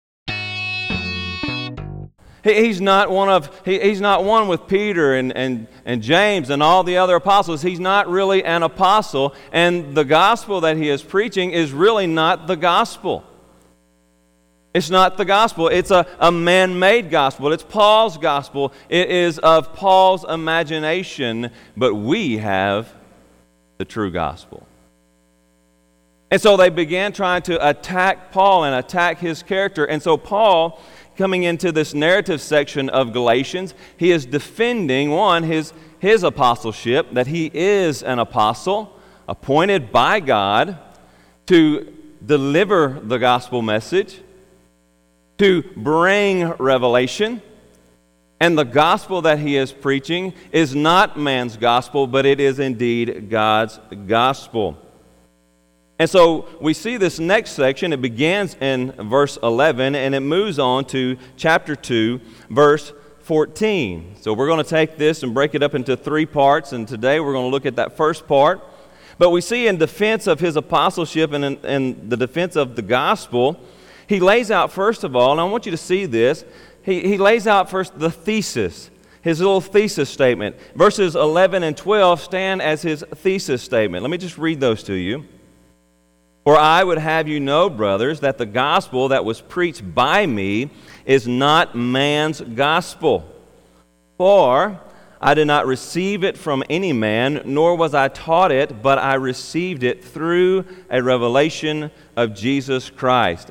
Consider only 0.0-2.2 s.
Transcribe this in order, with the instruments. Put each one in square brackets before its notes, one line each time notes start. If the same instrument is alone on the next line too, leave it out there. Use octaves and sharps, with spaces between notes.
[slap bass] G#2 [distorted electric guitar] F#4
[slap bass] F2 F#3 A3
B2 D4
G1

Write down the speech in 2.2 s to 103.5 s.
He, he's not one of he, he's not one with Peter and, and, and James and all the other apostles. He's not really an apostle, and the gospel that he is preaching is really not the gospel. It's not the gospel, it's a, a man made gospel. It's Paul's gospel. It is of Paul's imagination, but we have the true gospel. And so they began trying to attack Paul and attack his character. And so Paul, coming into this narrative section of Galatians, he is defending, one, his, his apostleship, that he is an apostle appointed by God to deliver the gospel message to bring revelation. And the gospel that he is preaching is not man's gospel, but it is indeed God's gospel. And so we see this next section. It begins in verse 11 and it moves on to chapter 2, verse 14. So we're going to take this and break it up into three parts. And today we're going to look at that first part. But we see in defense of his apostleship and in, in the defense of the gospel, he lays out, first of all, and I want you to see this, he, he lays out first the thesis, his little thesis statement. Verses 11 and 12 stand as his thesis statement. Let me just read those to you. For I would have you know, brothers, that the gospel that was preached by me is not man's gospel. For I did not receive it from any man, nor was I taught it, but I received it through a revelation of Jesus Christ.